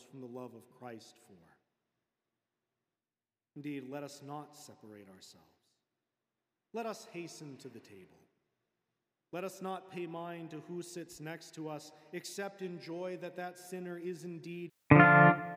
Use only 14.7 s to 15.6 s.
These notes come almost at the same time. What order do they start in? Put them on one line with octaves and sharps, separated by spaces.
D3 F3 F4 D4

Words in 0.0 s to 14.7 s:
from the love of Christ for. Indeed, let us not separate ourselves. Let us hasten to the table. Let us not pay mind to who sits next to us, except in joy that that sinner is indeed